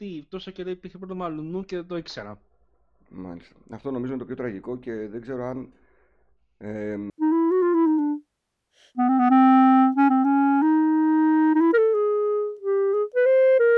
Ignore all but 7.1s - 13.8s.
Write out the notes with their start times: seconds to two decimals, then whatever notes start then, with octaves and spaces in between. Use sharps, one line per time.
7.21 D#4
7.32 E4
7.51 F#4
7.63 F4
7.74 E4
7.87 D#4
7.99 D4
8.98 B3
9.09 C4
9.19 B3
9.30 C4
9.96 C#4
10.10 C4
10.24 C#4
10.62 D#4
11.55 D#4
11.61 E4
11.74 A#4
11.78 A4
11.94 G#4
12.61 G4
12.94 G#4
13.15 B4
13.26 C5
13.59 A#4